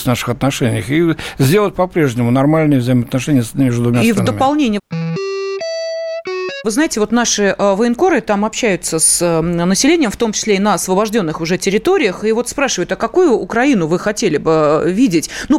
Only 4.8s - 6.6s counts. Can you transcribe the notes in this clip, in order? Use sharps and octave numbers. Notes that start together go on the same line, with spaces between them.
E3
G4
E5
F#4
C#5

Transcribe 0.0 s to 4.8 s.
в наших отношениях и сделать по-прежнему нормальные взаимоотношения между двумя и странами? И в дополнение,